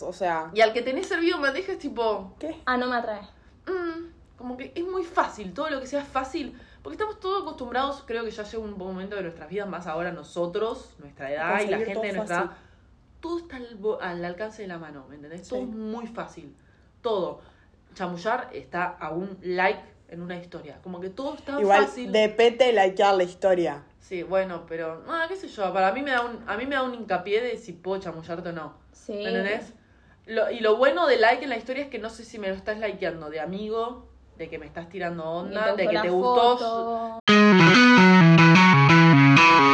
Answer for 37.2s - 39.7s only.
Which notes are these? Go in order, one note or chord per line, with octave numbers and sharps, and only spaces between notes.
G#3
F#3
E3
F#3
B3
F#3
E3
E3
F#3
C#3
E3
C#3
E3
C#3